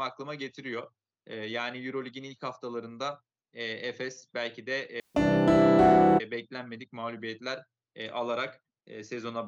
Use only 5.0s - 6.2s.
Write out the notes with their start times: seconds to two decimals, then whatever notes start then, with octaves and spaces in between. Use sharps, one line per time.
5.16 C3 E3 G3 D4
5.48 E4
5.79 F#4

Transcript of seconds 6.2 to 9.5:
e, beklenmedik mağlubiyetler e, alarak e, sezona